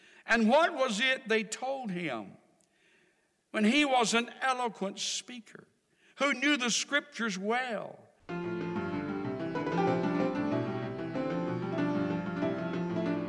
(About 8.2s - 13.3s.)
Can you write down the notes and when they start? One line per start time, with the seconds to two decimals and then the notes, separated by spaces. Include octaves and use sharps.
8.29 F3 F4
8.44 A2
8.61 F3
8.76 G2
8.93 D3
9.08 G3
9.24 C3
9.40 E3
9.55 D3 B4
9.66 B4
9.72 F3
9.77 G4
9.87 C3 C4
10.03 G3 D4
10.15 D4
10.19 G3 C4
10.35 A2 D4
10.51 B2 E4
10.67 G3
10.82 C3
10.98 E3
11.14 D3 C4
11.30 F3
11.47 B2
11.62 G3
11.72 E4
11.78 F3 D4
11.95 G2
12.10 F3
12.26 G2
12.36 D4
12.42 C3 E4
12.58 F3
12.73 F3
12.90 A2
12.96 E4
13.06 E3 D4